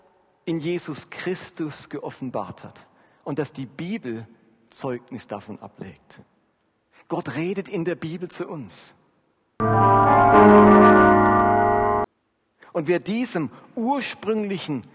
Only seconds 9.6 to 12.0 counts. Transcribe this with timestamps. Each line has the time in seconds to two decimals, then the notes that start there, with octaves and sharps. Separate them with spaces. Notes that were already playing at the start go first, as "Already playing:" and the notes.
Already playing: A2 D3 A3 A#3
9.73 G3
10.03 A#3 C#4 F4
10.33 G#2 B2 G#3
10.63 F#3 A#3 D4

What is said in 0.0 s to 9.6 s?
in Jesus Christus geoffenbart hat und dass die Bibel Zeugnis davon ablegt. Gott redet in der Bibel zu uns.